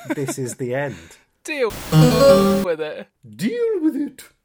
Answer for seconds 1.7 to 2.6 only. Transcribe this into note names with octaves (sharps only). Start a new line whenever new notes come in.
D#3
B3
A3
C#4
G3